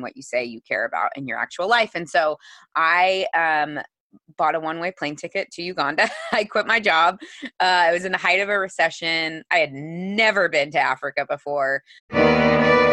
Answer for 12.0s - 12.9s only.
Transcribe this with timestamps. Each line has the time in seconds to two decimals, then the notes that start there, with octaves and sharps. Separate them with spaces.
12.13 D#2 D#3 B3 B4 D5
12.62 B4 D5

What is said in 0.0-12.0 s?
what you say you care about in your actual life. And so i um, bought a one way plane ticket to Uganda. I quit my job. Uh, I was in the height of a recession. I had never been to Africa before.